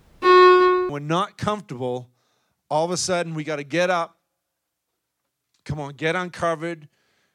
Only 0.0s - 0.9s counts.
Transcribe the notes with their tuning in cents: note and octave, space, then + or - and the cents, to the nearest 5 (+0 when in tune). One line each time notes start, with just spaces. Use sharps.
F#4 -25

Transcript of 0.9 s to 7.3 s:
we're not comfortable, all of a sudden we got to get up. Come on, get uncovered.